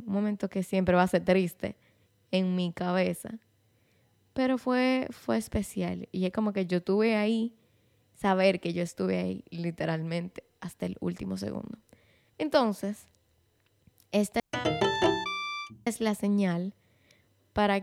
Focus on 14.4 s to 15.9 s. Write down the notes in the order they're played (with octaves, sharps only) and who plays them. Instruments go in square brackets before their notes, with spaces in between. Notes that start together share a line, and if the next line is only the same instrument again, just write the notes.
[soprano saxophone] B3 [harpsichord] D4
[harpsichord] D#3 A4 [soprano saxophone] F5
[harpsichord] G3 A4 [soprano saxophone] A5
[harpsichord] F#3 E4 G4
[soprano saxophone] D6